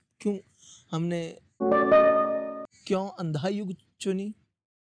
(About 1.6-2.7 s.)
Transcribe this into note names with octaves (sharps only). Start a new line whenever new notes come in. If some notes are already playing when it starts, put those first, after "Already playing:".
Already playing: A3 C#4 F#4
D5
D#5